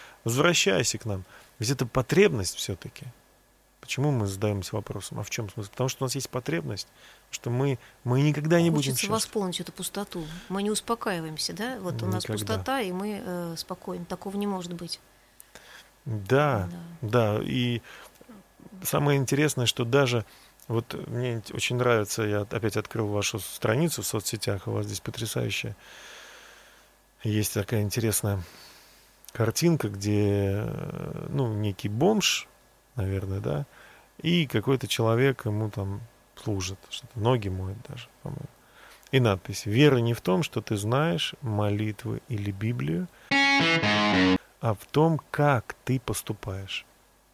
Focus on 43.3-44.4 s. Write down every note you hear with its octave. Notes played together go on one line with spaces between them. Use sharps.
C#4
E3
G#2
F#2